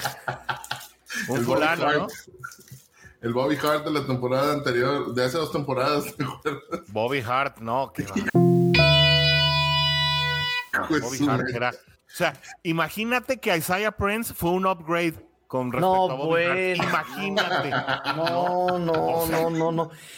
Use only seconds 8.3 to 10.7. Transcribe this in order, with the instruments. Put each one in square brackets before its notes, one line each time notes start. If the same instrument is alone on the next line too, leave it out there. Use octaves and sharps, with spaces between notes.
[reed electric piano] C3 F3 F4
[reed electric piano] D#2 D3 E5 [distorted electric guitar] B4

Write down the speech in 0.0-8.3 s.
un el fulano, ¿no? El Bobby Hart de la temporada anterior, de hace dos temporadas, Bobby Hart, no, que